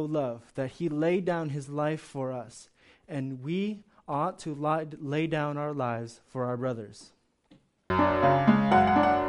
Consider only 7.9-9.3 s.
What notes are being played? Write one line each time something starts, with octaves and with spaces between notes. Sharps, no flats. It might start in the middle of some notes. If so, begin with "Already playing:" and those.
Already playing: F#2
D4
C#3
G#3
F#2 F#5
F#5
D4
F#5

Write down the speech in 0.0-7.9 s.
love, that he laid down his life for us, and we ought to lie, lay down our lives for our brothers.